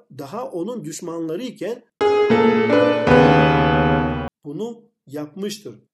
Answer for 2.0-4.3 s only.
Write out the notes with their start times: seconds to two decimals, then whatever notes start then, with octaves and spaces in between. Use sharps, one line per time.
2.01 G#4
2.30 A#2 A4
2.70 D4 B4
3.07 D#2 C#3 B3 B4